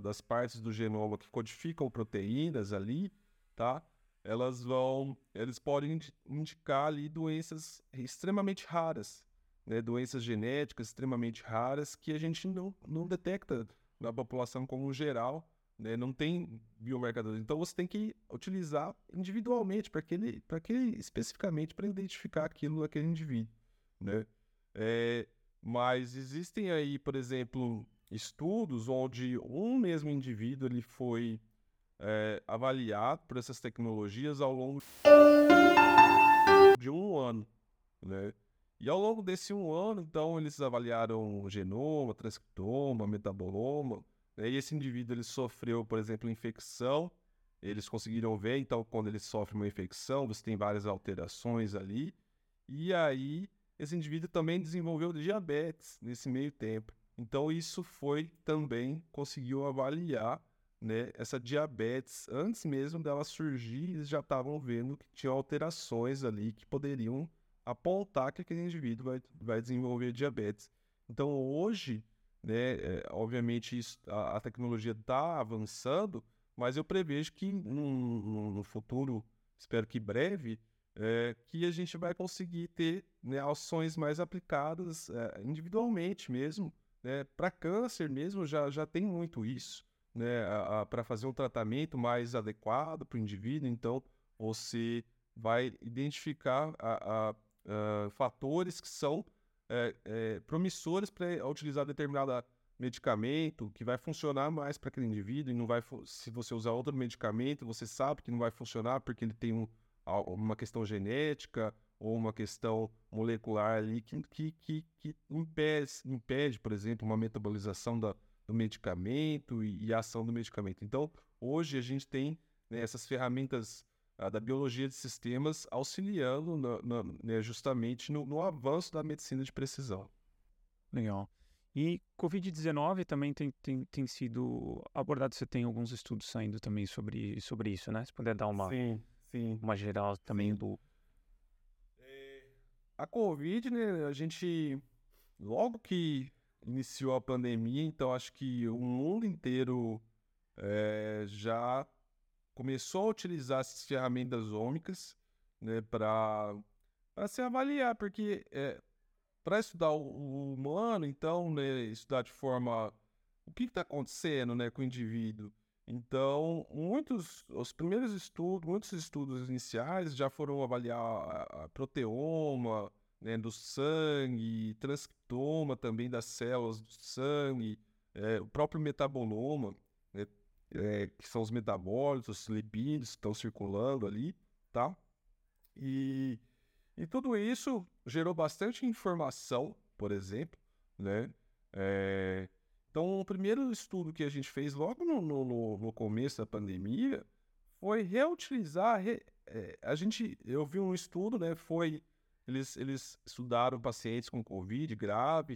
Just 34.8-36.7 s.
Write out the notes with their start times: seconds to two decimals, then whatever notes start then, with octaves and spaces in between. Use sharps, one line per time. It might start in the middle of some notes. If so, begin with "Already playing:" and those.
35.05 D4
35.50 F4
35.77 A5
35.98 A5
36.47 G4